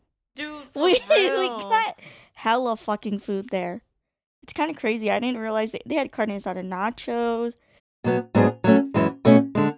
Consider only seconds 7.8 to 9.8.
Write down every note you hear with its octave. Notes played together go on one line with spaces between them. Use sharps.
B2 F#3 B3
G#2 F#3 B3 D4 G#4
F#3 A3 C#4
F#2 E3 G#3
B2 A3 C#4
D3 G#3